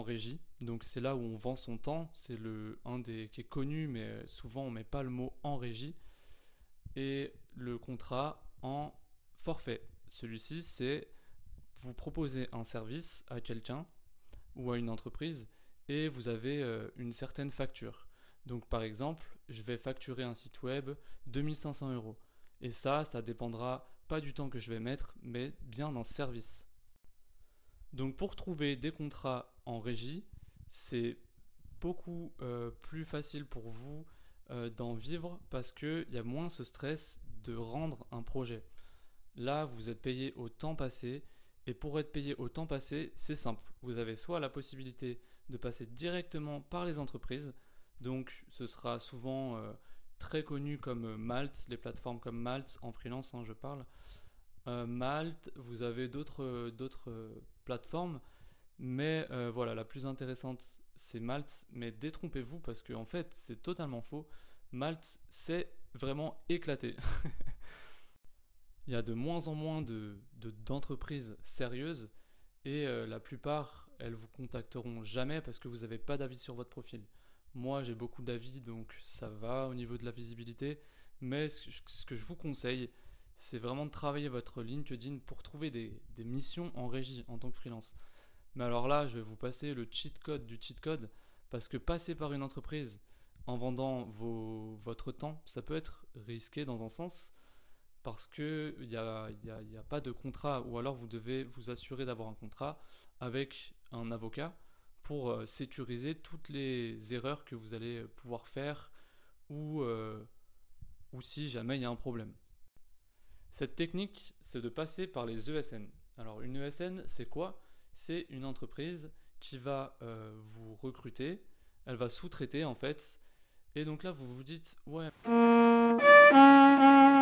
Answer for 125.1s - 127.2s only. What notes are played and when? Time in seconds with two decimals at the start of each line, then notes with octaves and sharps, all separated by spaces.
125.28 A#3
126.01 D5
126.34 C#4
126.80 C#4